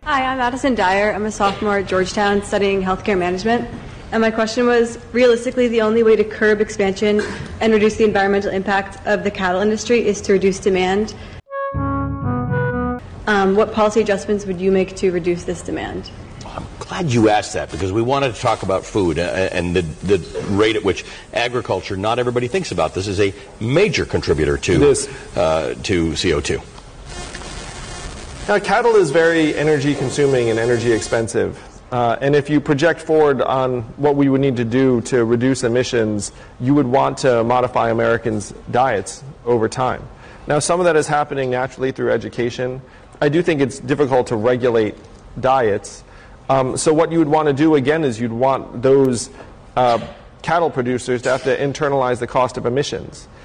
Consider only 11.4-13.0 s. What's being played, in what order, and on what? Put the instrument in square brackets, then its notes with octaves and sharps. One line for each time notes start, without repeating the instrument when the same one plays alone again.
[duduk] C#5
[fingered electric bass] D2 G#2 D3 [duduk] C#4
[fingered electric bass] G#1 G2 C3 [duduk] B3
[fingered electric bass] A#2 C#3 F#3 [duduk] B4
[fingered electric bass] D2 [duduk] B3